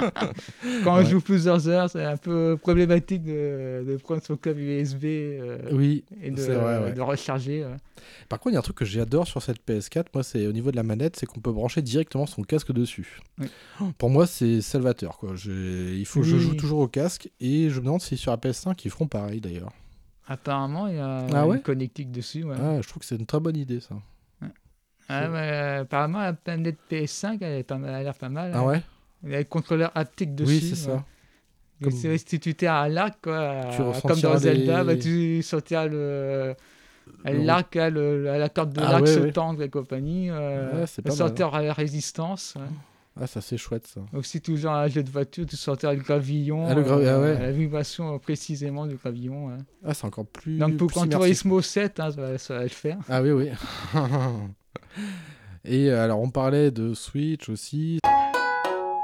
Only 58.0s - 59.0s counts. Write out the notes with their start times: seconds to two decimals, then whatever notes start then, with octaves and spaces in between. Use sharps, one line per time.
58.04 C#4 G#5
58.34 B4
58.65 F#3